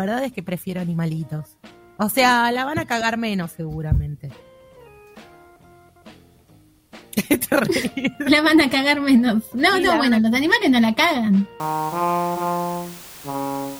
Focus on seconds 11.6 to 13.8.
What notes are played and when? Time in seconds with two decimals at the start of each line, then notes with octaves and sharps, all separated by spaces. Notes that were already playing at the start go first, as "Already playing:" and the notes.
Already playing: D#3
11.92 F3
12.37 F3
13.25 C#3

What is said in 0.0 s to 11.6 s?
verdad es que prefiero animalitos. O sea, la van a cagar menos seguramente. La van a cagar menos. No, Sí, no, bueno, los animales no la cagan.